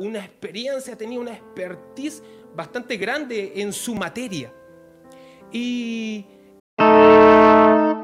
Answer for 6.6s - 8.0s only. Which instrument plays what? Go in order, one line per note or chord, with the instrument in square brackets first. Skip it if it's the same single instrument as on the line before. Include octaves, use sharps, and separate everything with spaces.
[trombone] A3 [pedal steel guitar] D#4 A4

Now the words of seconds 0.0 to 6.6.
una experiencia, tenía una expertise bastante grande en su materia. Y,